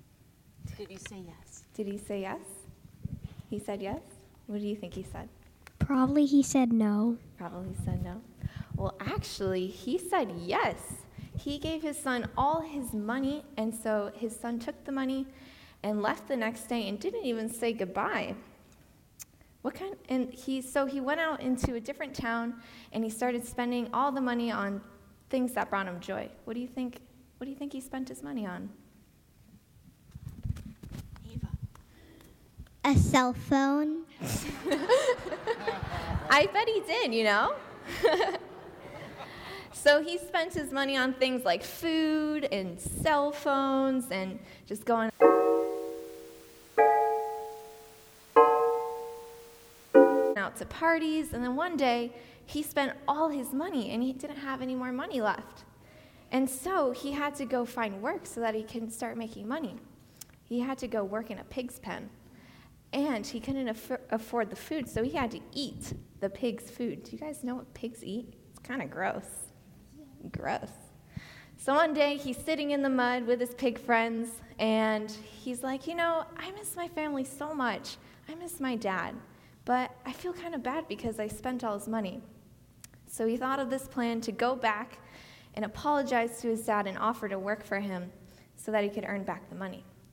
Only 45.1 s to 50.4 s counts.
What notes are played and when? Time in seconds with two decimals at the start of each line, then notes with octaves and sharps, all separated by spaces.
45.20 E4 G4 A#4 C#5 F#5
46.78 A4 D5 F5 G#5
48.36 A#4 D5 F#5 A5 C6
49.94 C#4 F4 A4 C5